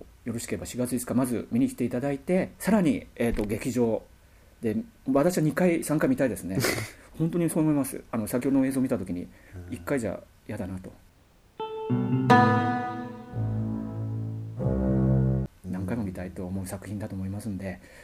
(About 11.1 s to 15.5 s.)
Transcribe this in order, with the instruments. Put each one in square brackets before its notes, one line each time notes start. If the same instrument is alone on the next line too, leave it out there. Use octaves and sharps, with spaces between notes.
[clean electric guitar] A4
C2 B2
C3
[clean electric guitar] A2 [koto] B3
[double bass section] A1
C2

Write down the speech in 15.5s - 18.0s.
何回も見たいと思う作品だと思いますんで、